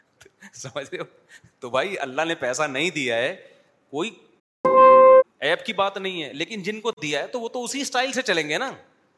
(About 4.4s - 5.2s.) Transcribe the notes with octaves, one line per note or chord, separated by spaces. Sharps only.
C5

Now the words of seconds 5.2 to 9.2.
ایپ کی بات نہیں ہے لیکن جن کو دیا ہے تو وہ تو اسی اسٹائل سے چلیں گے نا